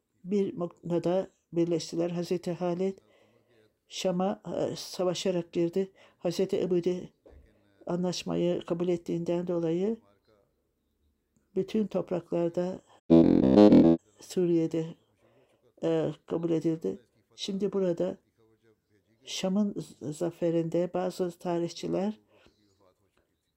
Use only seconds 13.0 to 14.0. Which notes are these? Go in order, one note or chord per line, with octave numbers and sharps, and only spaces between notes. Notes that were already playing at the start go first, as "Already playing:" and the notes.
E2
F1
C2
G#2
E1
E2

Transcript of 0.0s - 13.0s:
bir noktada birleştiler. Hazreti Halid Şam'a e, savaşarak girdi. Hazreti Ebu anlaşmayı kabul ettiğinden dolayı bütün topraklarda